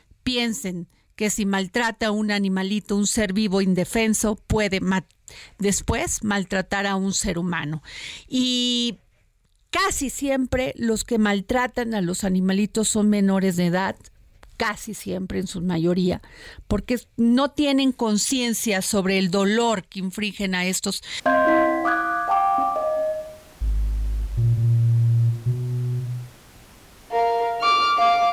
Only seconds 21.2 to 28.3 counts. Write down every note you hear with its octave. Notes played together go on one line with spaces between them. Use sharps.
C4 D#5 F5 C6 G6 G#6
C#4 E4 B6
F5 D6 D#6 F#6 G#6
F5 G5 A5 D6
C#4
D#5
G#1
A#2
A#2
B2
A#4 F5
D6 F6
F5 D6